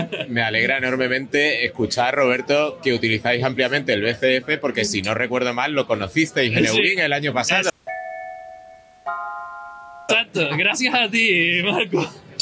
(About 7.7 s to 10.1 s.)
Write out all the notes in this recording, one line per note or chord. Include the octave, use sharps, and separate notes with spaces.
E5 F#5 A6 C#7
F5 G#5 C6 D#6 F6